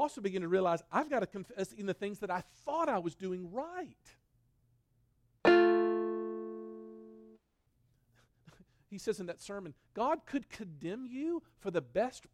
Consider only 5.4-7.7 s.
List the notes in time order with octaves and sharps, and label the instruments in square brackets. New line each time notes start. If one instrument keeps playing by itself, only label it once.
[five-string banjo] A3 F4